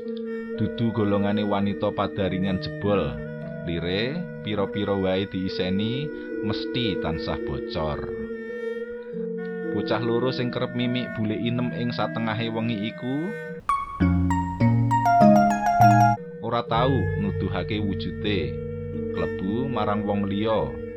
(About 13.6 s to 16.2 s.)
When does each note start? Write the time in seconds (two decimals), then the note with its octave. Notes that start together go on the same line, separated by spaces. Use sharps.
13.69 C#6
14.00 F2 F3 C#4
14.30 A#5
14.60 A#2 A#3 C#4
14.91 A#5
15.06 F5
15.20 C#3 G#3 D#4 D#5
15.36 F5
15.50 G#5
15.66 F5
15.80 A#2 G#3 D#4 F5
15.91 G#5
16.00 F5